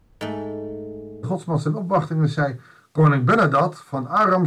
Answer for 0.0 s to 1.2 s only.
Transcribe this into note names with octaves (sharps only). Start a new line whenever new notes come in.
G#2 A3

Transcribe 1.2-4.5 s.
godsman zijn opwachting en zei, koning Benadad van Aram